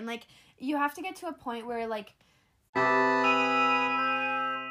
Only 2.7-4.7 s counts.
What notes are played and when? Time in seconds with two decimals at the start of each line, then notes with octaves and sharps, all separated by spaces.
2.76 C3 G4 B4 A5 B5 D#6 B6
3.24 G#5 E6 D#7 F7
3.98 C5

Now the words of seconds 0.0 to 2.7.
And like you have to get to a point where like